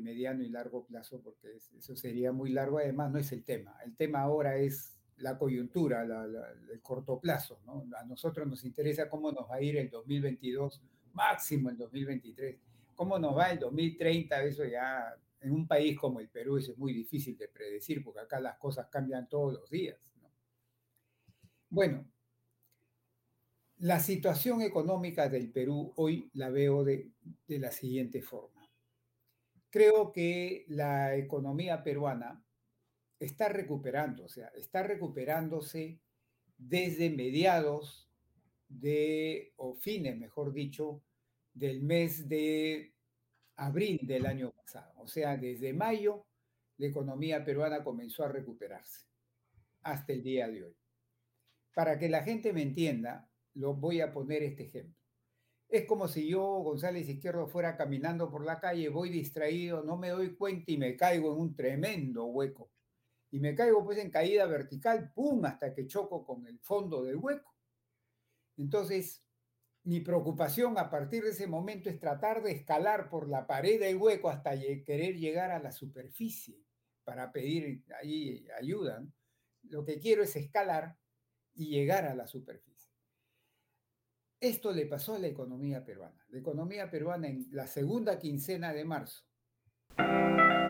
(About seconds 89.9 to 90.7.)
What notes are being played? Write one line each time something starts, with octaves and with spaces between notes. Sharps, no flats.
E3 G3 C4 F5
E5
F5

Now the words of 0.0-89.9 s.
mediano y largo plazo porque eso sería muy largo, además no es el tema. El tema ahora es la coyuntura, el corto plazo. A nosotros nos interesa cómo nos va a ir el 2022, máximo el 2023. Cómo nos va el 2030, eso ya en un país como el Perú es muy difícil de predecir porque acá las cosas cambian todos los días. ¿no? Bueno, la situación económica del Perú hoy la veo de, la siguiente forma. Creo que la economía peruana está recuperando, o sea, está recuperándose desde mediados de, o fines, mejor dicho, del mes de abril del año pasado. O sea, desde mayo la economía peruana comenzó a recuperarse hasta el día de hoy. Para que la gente me entienda, lo voy a poner este ejemplo. Es como si yo, González Izquierdo, fuera caminando por la calle, voy distraído, no me doy cuenta y me caigo en un tremendo hueco. Y me caigo pues en caída vertical, ¡pum!, hasta que choco con el fondo del hueco. Entonces, mi preocupación a partir de ese momento es tratar de escalar por la pared del hueco hasta querer llegar a la superficie para pedir ahí ayuda. Lo que quiero es escalar y llegar a la superficie. Esto le pasó a la economía peruana. La economía peruana en la segunda quincena de marzo,